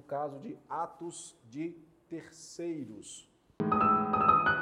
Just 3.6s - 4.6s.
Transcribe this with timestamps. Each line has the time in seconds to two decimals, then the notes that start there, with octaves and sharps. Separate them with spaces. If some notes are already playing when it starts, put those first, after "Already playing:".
Already playing: A2 E3 G#3 D#4
3.72 D#6
3.81 E6
4.13 D#6
4.21 E6
4.29 D#6
4.46 F#6